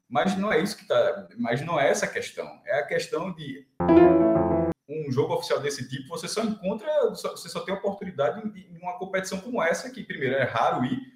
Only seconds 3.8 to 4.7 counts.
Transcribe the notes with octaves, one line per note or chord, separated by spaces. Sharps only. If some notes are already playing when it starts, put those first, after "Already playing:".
Already playing: F2
E3 E4
F4
C#4 E4
A3
F2
E3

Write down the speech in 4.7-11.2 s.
um jogo oficial desse tipo, você só encontra, você só tem oportunidade em uma competição como essa, que primeiro é raro ir,